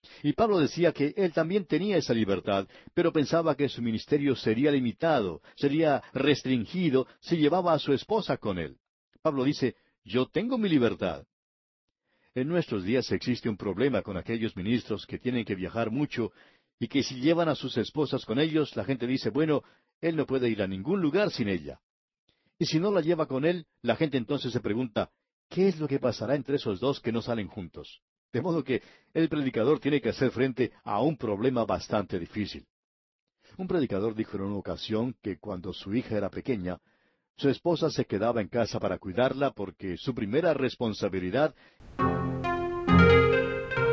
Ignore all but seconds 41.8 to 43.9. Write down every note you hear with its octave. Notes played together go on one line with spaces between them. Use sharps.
F2 C3 F3 C4 F#4
F4
F2 C3 F3 C4 G#4
A#4
G#4
C5
C5
C3 A#4